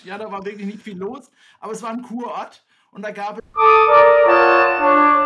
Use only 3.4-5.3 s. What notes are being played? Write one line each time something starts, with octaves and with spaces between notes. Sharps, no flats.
A4 D6 D#6
A#4 D5
F4 C#5 F#5 A5 D#6
D4 C#5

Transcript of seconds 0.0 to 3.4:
Ja, da war wirklich nicht viel los, aber es war ein Kurort und da gab